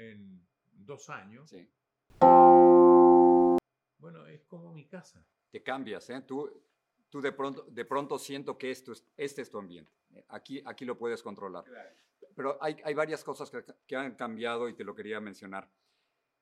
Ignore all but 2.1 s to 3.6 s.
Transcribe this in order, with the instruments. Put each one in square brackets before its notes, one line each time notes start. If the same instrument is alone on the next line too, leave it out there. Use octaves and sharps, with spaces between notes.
[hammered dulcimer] F3 C4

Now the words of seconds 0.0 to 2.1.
en dos años, Sí.